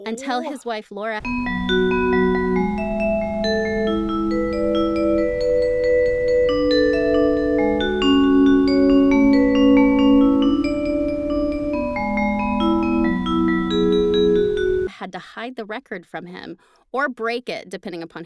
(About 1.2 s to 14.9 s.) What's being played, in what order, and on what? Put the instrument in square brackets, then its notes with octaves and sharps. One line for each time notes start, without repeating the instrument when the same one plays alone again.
[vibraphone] B3
F#3
F#4
B3
F#3
F#3
G#3
E5
E5
G#3
A4
G#3
E4
E4
B4
D5
E4
D5
B4
B4
B4
B4
B4
B4
D4
A4
E5
D4
A4
G#3
F#4
C#4
F#4
F#4
C#5
C#4
A3
B4
C#4
A3
C#4
E4
D4
D5
D5
D5
D4
D5
B3
G#3
G#3
B3
E4
B3
F#3
E4
F#3
G#4
G#4
G#4
F#4
F#4